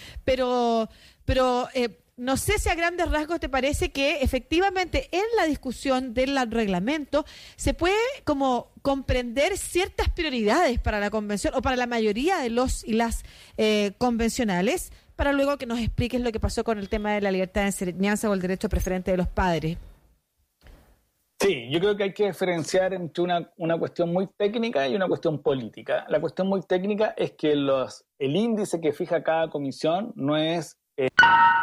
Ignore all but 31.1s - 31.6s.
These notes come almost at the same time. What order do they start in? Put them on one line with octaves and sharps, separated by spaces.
F#6 A#5 E6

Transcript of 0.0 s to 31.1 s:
pero, pero eh, no sé si a grandes rasgos te parece que efectivamente en la discusión del reglamento se puede como comprender ciertas prioridades para la convención o para la mayoría de los y las eh, convencionales para luego que nos expliques lo que pasó con el tema de la libertad de enseñanza o el derecho preferente de los padres. Sí, yo creo que hay que diferenciar entre una, una cuestión muy técnica y una cuestión política. La cuestión muy técnica es que los, el índice que fija cada comisión no es